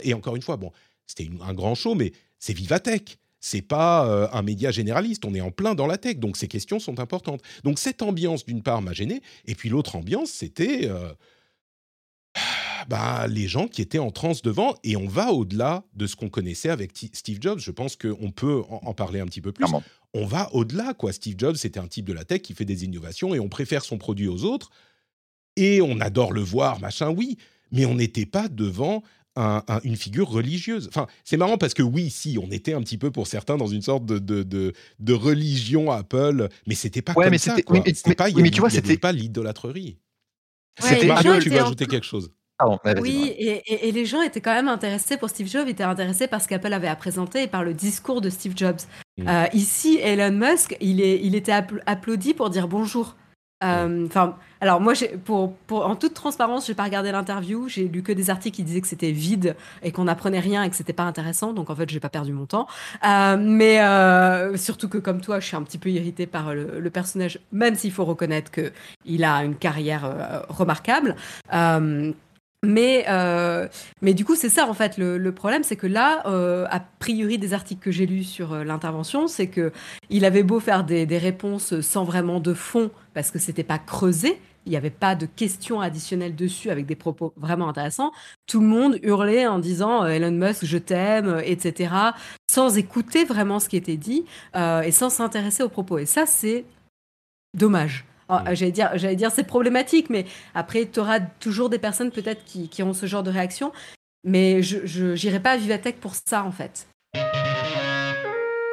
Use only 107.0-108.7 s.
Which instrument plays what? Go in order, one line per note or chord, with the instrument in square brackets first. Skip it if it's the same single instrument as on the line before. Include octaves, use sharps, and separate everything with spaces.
[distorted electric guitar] C#3 [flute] D#5
[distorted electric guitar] C#3
C#3
C3
D#3
[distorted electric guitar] C#3 [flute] D#5
[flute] C#5
G#4
A#4